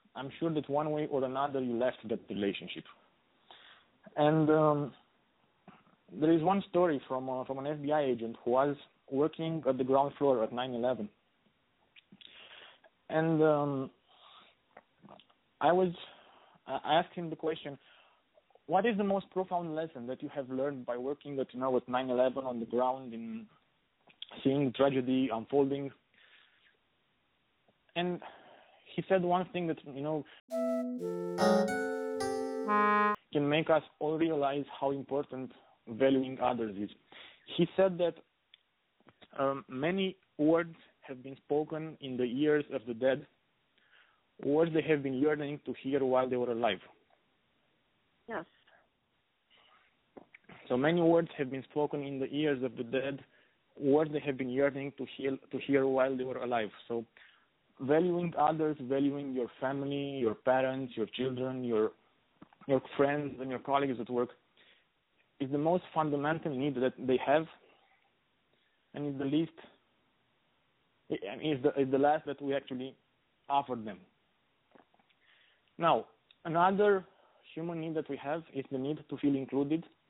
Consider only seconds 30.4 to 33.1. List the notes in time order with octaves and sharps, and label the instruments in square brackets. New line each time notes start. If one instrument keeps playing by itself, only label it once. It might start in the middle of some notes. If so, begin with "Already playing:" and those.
[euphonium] B3 [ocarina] E5
[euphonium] F3 [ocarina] A4
[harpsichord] D#3 F#3 G#3
[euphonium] C4 [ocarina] A4 [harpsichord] F#5
[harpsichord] G4
[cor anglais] G#3